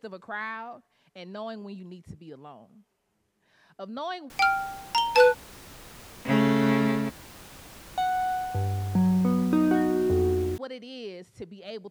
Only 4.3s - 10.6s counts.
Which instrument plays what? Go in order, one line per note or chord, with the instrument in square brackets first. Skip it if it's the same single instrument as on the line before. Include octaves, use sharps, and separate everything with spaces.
[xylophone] G5 F6
A#5 G7
[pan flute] B4 [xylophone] A5 F#6
[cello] C#3 A3
[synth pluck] F#5
G2
F#3
B3
D#4
F#4
F2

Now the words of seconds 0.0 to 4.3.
of a crowd and knowing when you need to be alone, of knowing